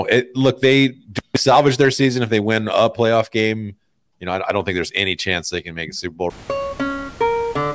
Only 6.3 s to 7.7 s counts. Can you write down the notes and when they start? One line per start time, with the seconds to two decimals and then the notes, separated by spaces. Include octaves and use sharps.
6.50 C#5
6.80 C#4
7.21 A#4
7.55 D3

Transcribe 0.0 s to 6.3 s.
It look they do salvage their season if they win a playoff game. You know, I, I don't think there's any chance they can make a Super Bowl